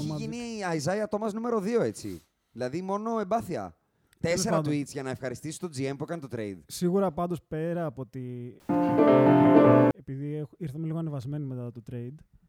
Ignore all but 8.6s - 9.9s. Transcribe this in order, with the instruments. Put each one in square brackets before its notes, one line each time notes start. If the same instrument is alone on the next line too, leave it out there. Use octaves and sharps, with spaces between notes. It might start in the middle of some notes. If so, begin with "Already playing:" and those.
[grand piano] D3 [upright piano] F3
[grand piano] D3
[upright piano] A3 D4
[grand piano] C3
[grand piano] D3 [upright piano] F3
[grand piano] D3
C3
[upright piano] A3 D4
[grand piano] B2